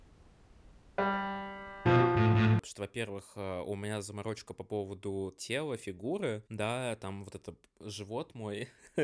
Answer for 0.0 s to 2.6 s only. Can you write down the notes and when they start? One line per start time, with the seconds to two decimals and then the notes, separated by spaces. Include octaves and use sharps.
0.98 G3
1.86 B2 F3
2.16 A2
2.35 A2